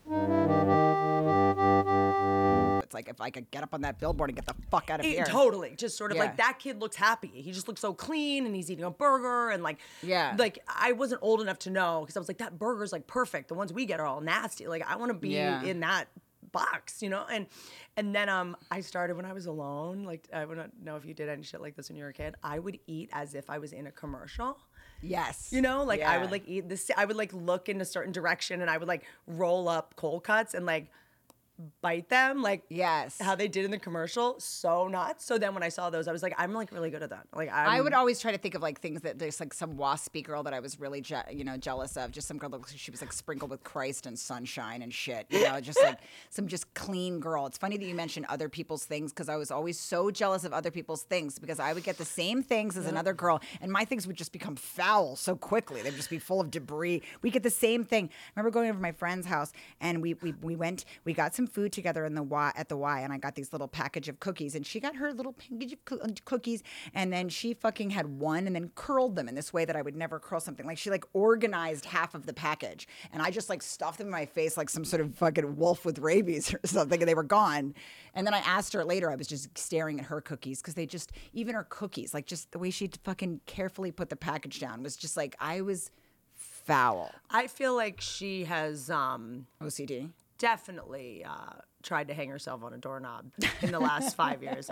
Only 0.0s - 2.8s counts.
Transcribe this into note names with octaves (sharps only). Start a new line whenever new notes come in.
G2 D#4
E4
D#3
G4
D#3 G4
D#3
G2 G4
G2 G4
G2 G4
G2
E2